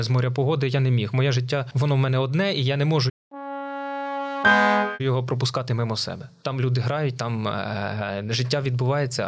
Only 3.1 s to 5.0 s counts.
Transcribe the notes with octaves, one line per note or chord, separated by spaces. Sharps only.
C#4
G#3 B3 G6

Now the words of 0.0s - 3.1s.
з моря погоди я не міг. Моє життя, воно в мене одне, і я не можу